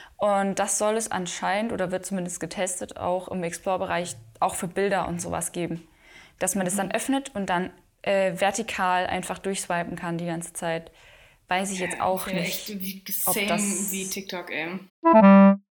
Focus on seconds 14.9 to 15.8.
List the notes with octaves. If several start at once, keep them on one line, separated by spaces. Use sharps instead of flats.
E4
A3
G3